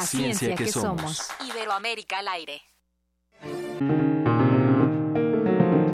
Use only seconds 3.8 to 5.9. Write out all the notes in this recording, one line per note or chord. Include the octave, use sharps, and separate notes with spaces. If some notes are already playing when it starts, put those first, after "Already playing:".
Already playing: C#3
D#3
C#3
A#2
C3
C3
C#3
D#3
A#3
A3
F#3
F3
D#3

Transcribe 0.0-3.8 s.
ciencia, que, somos. Iberoamérica al aire.